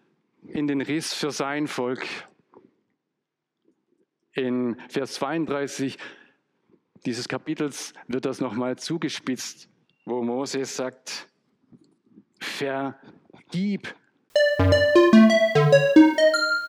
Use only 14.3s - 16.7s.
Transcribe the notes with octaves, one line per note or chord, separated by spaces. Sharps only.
D5
F#2
D5
F4
A3
E5
D3
C#5
D#4
D#5
F6